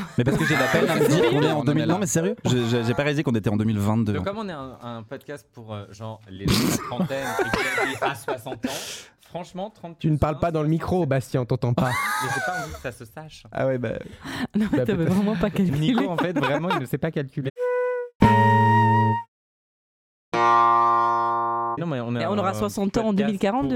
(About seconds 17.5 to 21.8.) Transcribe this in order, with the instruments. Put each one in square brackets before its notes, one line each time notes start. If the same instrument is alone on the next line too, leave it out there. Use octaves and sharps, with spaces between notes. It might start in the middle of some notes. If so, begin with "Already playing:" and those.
[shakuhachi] B4
[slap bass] A2 G#3 [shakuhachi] A#5
[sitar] A#2